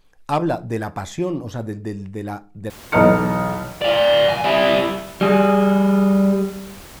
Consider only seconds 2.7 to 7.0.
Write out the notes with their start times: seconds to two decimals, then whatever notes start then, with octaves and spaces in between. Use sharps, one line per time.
2.92 B1 E2 D#5 F6 C#7
3.82 D5 F5
4.28 C2 G#5
4.44 G3 E4
5.21 G3 G#4